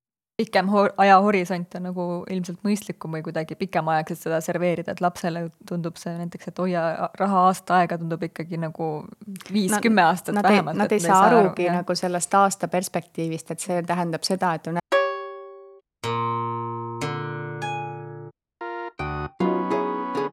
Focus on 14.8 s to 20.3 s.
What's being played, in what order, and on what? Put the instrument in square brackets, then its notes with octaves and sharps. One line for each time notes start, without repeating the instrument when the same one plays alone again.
[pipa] G4 C#5
[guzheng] A#2
D3
G#5
[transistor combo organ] F4 A#4
[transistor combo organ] D2 F#4 D#6 [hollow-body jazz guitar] G5
[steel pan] F#3 D#4 [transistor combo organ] B3 C#4 [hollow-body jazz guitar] F4
[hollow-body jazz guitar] D#4 G#4 [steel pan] E4 B4 C#5
[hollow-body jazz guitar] D3 G#4